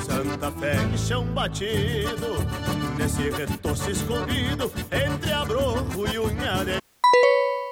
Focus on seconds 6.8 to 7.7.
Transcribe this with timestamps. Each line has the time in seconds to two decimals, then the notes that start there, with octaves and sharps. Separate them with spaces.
7.04 B5
7.13 B4
7.23 C#5